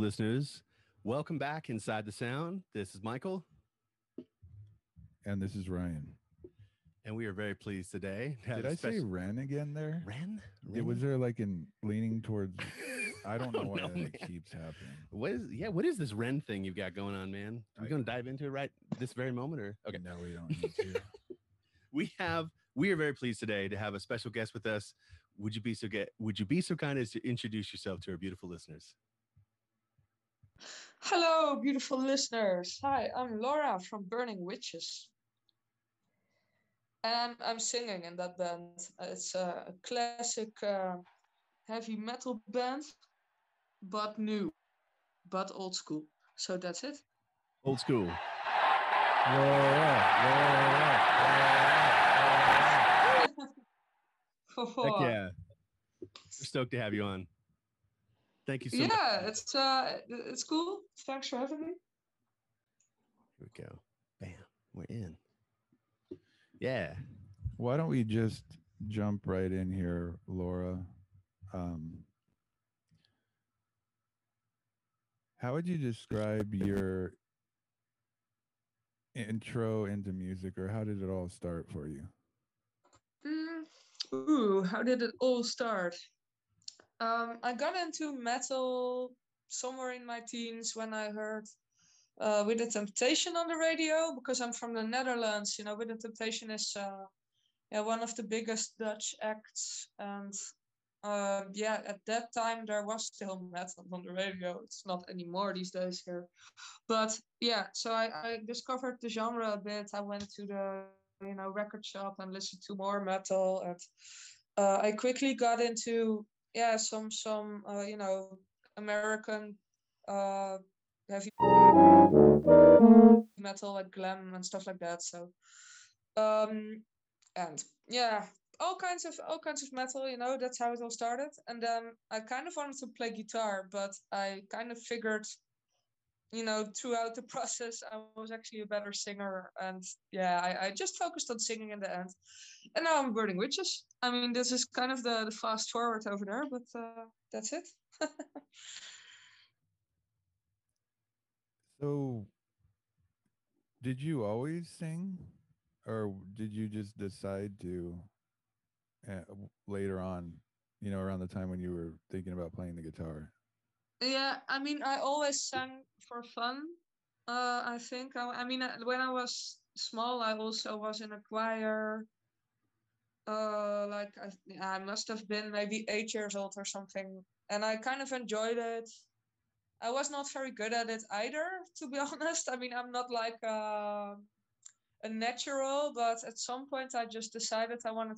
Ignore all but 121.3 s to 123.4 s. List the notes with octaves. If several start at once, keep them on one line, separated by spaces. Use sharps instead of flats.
C2 F2 G3 G#4 A#5
G2 F3 C#4 D#4 E4 G#5
D2 G#2
E2 E3 D#4 A#4 B4 D5
A3 A#3